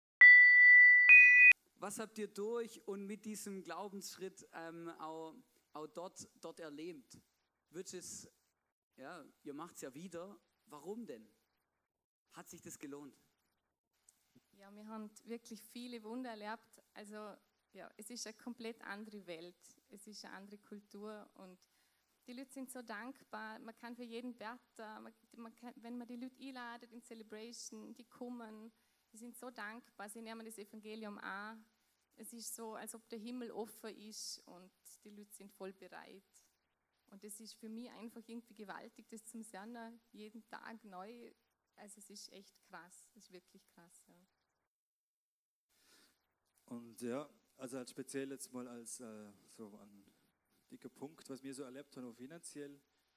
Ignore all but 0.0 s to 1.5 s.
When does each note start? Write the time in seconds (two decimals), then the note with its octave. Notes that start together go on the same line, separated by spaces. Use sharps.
0.21 B6
1.09 D#7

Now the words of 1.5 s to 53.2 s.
was habt ihr durch und mit diesem Glaubensschritt ähm, auch auch dort, dort erlebt. Wird es, ja, ihr macht es ja wieder. Warum denn? Hat sich das gelohnt? Ja, wir haben wirklich viele Wunder erlebt. Also, ja, es ist eine komplett andere Welt. Es ist eine andere Kultur und die Leute sind so dankbar. Man kann für jeden kann, wenn man die Leute einladet in Celebration, die kommen, die sind so dankbar. Sie nehmen das Evangelium an es ist so, als ob der Himmel offen ist und die Leute sind voll bereit. Und das ist für mich einfach irgendwie gewaltig, das zum sehen, jeden Tag neu. Also es ist echt krass, es ist wirklich krass. Ja. Und ja, also als speziell jetzt mal als äh, so ein dicker Punkt, was wir so erlebt haben, auch finanziell.